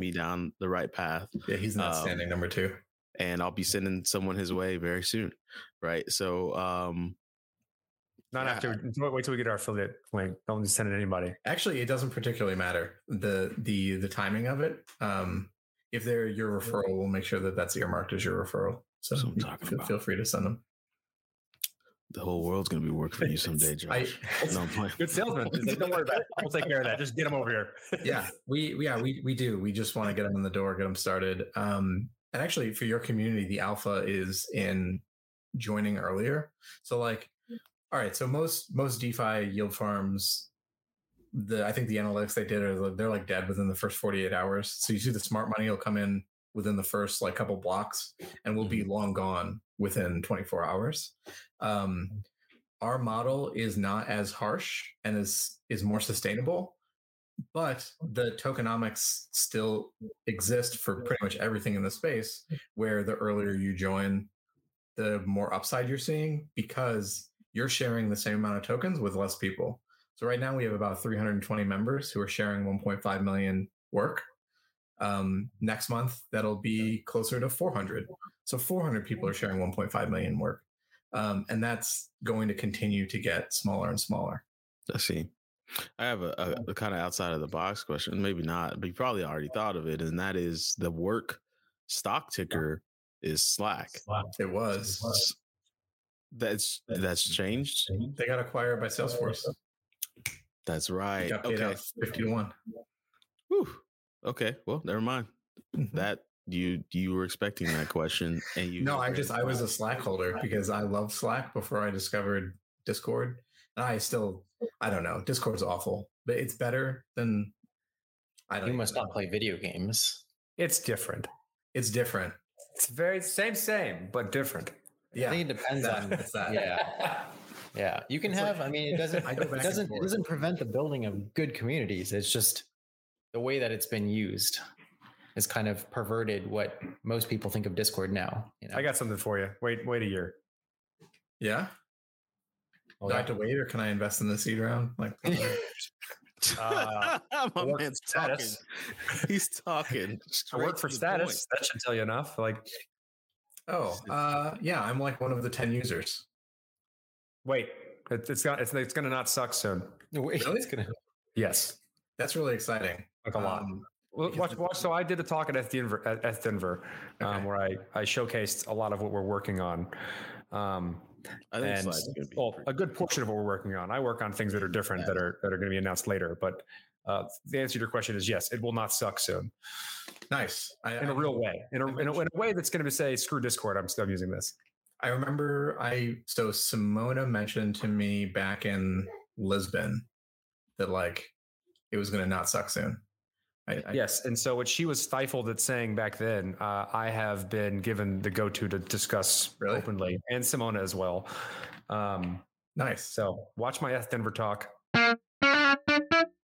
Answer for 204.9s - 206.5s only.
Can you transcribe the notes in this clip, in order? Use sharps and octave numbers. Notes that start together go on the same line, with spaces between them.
A#3
C#4
D4
C#4
D4
E4